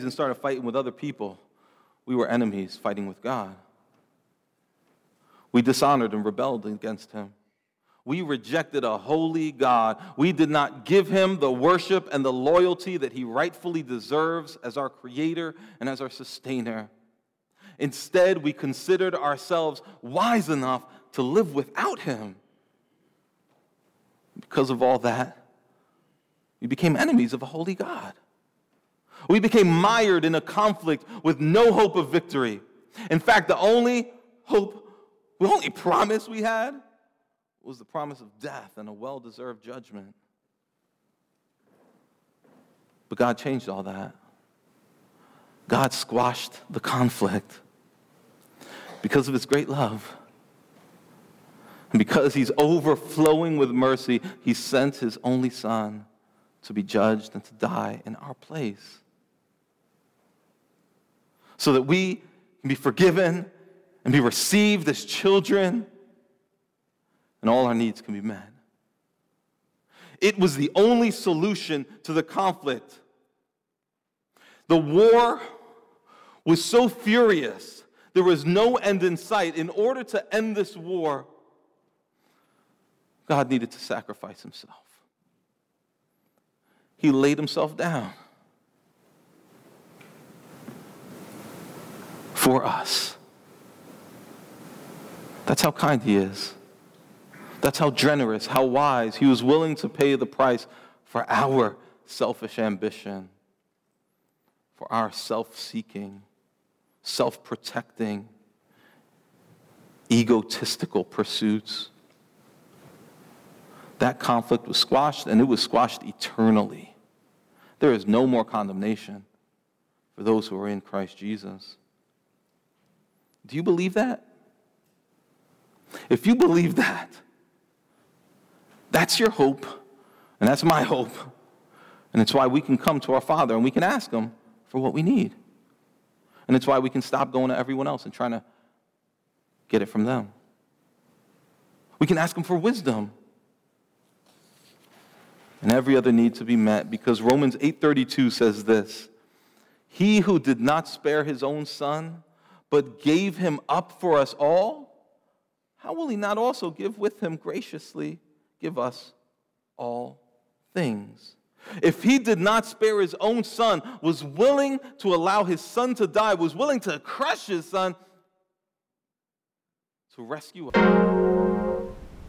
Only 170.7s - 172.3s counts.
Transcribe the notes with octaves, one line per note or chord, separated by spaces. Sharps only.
F#3 G#3 F#4 A#4 C5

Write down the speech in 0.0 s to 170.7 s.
and started fighting with other people, we were enemies fighting with God. We dishonored and rebelled against Him. We rejected a holy God. We did not give Him the worship and the loyalty that He rightfully deserves as our Creator and as our Sustainer. Instead, we considered ourselves wise enough to live without Him. Because of all that, we became enemies of a holy God. We became mired in a conflict with no hope of victory. In fact, the only hope, the only promise we had was the promise of death and a well deserved judgment. But God changed all that. God squashed the conflict because of his great love. And because he's overflowing with mercy, he sent his only son to be judged and to die in our place. So that we can be forgiven and be received as children, and all our needs can be met. It was the only solution to the conflict. The war was so furious, there was no end in sight. In order to end this war, God needed to sacrifice himself. He laid himself down for us. That's how kind he is. That's how generous, how wise. He was willing to pay the price for our selfish ambition, for our self seeking, self protecting, egotistical pursuits. That conflict was squashed, and it was squashed eternally. There is no more condemnation for those who are in Christ Jesus. Do you believe that? If you believe that, that's your hope, and that's my hope. And it's why we can come to our Father and we can ask Him for what we need. And it's why we can stop going to everyone else and trying to get it from them. We can ask Him for wisdom and every other need to be met because Romans 8:32 says this He who did not spare his own son but gave him up for us all how will he not also give with him graciously give us all things if he did not spare his own son was willing to allow his son to die was willing to crush his son to rescue